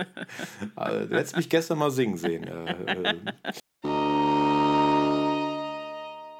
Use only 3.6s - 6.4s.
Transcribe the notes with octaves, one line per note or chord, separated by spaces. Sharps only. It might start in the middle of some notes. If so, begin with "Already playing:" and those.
D2 D#5 A#5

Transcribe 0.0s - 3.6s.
also, hättest mich gestern mal singen sehen. Äh,